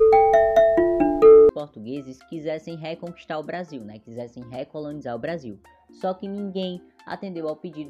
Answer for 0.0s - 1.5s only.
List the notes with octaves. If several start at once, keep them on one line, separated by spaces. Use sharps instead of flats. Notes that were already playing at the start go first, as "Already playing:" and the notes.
Already playing: A4
G5
E5
E5
F4
D4
A4